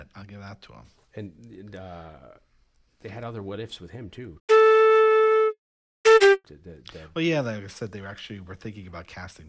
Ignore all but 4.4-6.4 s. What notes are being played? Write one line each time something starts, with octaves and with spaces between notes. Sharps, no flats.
A4
A4
G4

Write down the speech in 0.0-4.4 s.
it. I'll give that to him. And, and uh, they had other what ifs with him too.